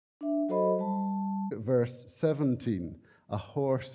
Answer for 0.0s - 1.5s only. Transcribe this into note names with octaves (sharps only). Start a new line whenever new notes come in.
D4 E5
F#3 F#4 A4 C5 D#5 B5
G3 A5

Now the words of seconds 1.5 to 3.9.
at verse 17. A horse